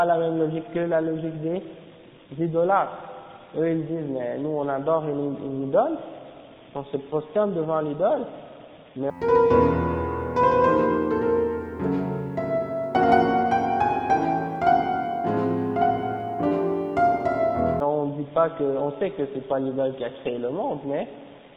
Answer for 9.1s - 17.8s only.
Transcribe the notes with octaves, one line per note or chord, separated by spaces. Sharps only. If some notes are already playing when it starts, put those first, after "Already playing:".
Already playing: F2
A#4
B4
A#4
E2 B2 G#3 C#4 F4 B4
B4
C5
B4
F3 A#3 D#4 G4 C5
A4
A#4
C#3 F#3 A3
E5
F3 A#3 C#4 F#4 F#5
F5
F#5
G5
G#5
E3 A3 C#4 E4 G5
F5
F#5
A2 F3 G#3 C4
F5
F#5
D3 F3 A3 D4 G4
F5
E5
E2 B2 G#3